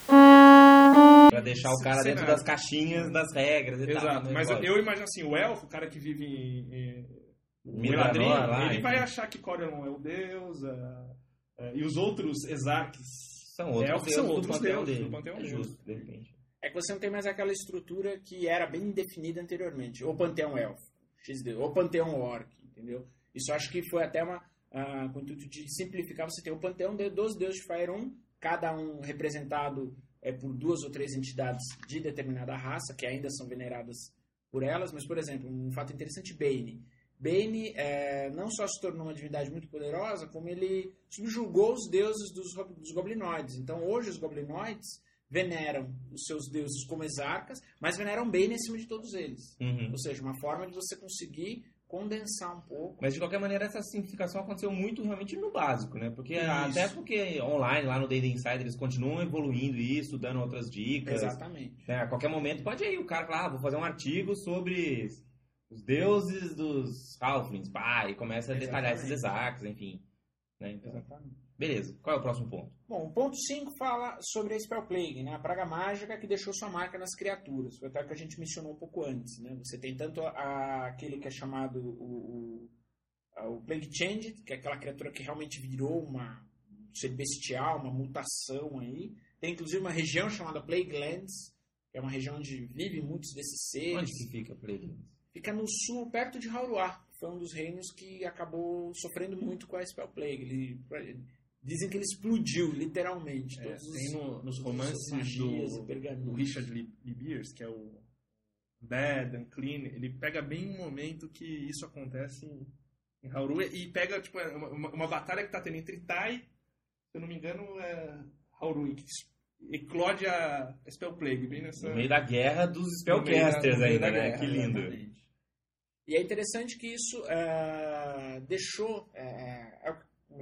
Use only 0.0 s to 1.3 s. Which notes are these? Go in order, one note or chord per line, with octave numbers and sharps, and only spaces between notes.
C#4
D4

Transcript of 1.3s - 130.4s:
Pra deixar o cara dentro cenário. das caixinhas das regras e tal. Exato, né? mas eu, eu imagino assim, o elfo, o cara que vive em, em Lá, ele vai achar que Corion é o deus, ah, ah, e os outros exarques São outros elfos são do outros panteão deuses dele. do panteão é justo, de repente. É que você não tem mais aquela estrutura que era bem definida anteriormente. Ou Panteão Elfo, ou Panteão Orc, entendeu? Isso acho que foi até uma. ah, com o intuito de simplificar, você tem o Panteão de- dos deuses de 1, cada um representado é, por duas ou três entidades de determinada raça, que ainda são veneradas por elas. Mas, por exemplo, um fato interessante: Bane. Bane é, não só se tornou uma divindade muito poderosa, como ele subjugou os deuses dos, dos goblinoides. Então, hoje, os goblinoides veneram os seus deuses como exarcas, mas veneram Bane acima de todos eles. Uhum. Ou seja, uma forma de você conseguir condensar um pouco. Mas de qualquer maneira, essa simplificação aconteceu muito realmente no básico, né? Porque Isso. até porque online, lá no Data Insider, eles continuam evoluindo isso, dando outras dicas. Exatamente. né? A qualquer momento pode aí o cara falar, ah, vou fazer um artigo sobre os deuses dos Halflings, pá, e começa a detalhar esses Exatamente. exarcos, enfim. Né? Então, Exatamente. beleza, qual é o próximo ponto? Bom, o ponto 5 fala sobre a Spell Plague, né? a praga mágica que deixou sua marca nas criaturas. Foi até o que a gente mencionou um pouco antes. Né? Você tem tanto a- aquele que é chamado o, o, o Plague Changed, que é aquela criatura que realmente virou uma um ser bestial, uma mutação aí. Tem inclusive uma região chamada Plague Lands, que é uma região onde vivem muitos desses seres. Onde que fica Plague? Fica no sul, perto de Hauruá. Foi um dos reinos que acabou sofrendo muito com a Spell Plague. Ele, dizem que ele explodiu, literalmente. É, tem no- nos romances magias do- do Richard Beers, que é o Bad and Clean, ele pega bem um momento que isso acontece em, Hauru e pega tipo, uma, uma- uma batalha que tá tendo entre Tai, se eu não me engano, é Hauru, e que eclode a Spell Plague, bem nessa... No meio da guerra dos No meio da- Spellcasters ainda, da né? guerra, que lindo. Exatamente. E é interessante que isso eh, deixou. é como